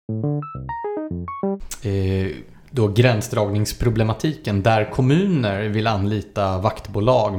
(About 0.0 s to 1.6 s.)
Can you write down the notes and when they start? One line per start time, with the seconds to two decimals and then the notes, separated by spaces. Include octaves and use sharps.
0.09 A2
0.24 D3
0.42 E6
0.55 C2
0.69 A#5
0.84 G#4
0.97 D#4
1.11 F2
1.28 C#6
1.43 G3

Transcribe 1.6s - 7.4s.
eh, då gränsdragningsproblematiken där kommuner vill anlita vaktbolag